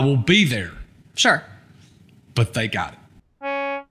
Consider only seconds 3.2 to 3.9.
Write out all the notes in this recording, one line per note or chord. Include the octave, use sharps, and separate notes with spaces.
C#4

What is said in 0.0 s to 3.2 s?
will be there, Sure. but they got it.